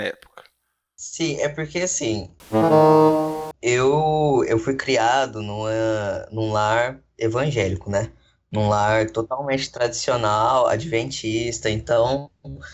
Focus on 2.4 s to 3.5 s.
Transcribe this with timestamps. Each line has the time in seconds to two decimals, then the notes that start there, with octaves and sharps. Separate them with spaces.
2.53 A2
2.61 E3
2.70 D#3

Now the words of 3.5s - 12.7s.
eu, eu fui criado numa, num lar evangélico, né? Num lar totalmente tradicional, adventista, então